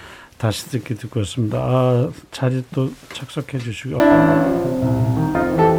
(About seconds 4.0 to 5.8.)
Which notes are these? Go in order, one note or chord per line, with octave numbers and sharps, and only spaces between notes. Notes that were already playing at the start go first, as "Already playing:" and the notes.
Already playing: D4 E4
A1
A1
F3
C3
C2
C2
D#3
F2 D#4 F4
E3
G4 A4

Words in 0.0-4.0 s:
다시 듣기 듣고 왔습니다. 아, 자리 또 착석해 주시고.